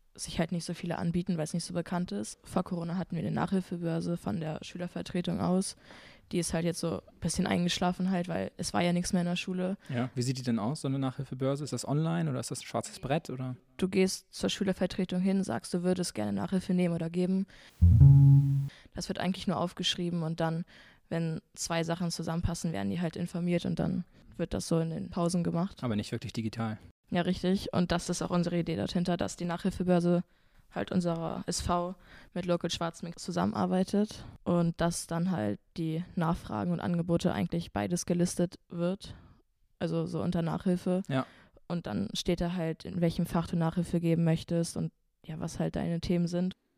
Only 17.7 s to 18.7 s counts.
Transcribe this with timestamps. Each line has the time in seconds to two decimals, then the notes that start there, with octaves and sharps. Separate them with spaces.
17.82 F2
17.91 A#2
18.00 C#3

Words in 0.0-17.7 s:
sich halt nicht so viele anbieten, weil es nicht so bekannt ist. Vor Corona hatten wir eine Nachhilfebörse von der Schülervertretung aus. Die ist halt jetzt so ein bisschen eingeschlafen halt, weil es war ja nichts mehr in der Schule. Ja, wie sieht die denn aus, so eine Nachhilfebörse? Ist das online oder ist das ein schwarzes Brett oder? Du gehst zur Schülervertretung hin, sagst, du würdest gerne Nachhilfe nehmen oder geben.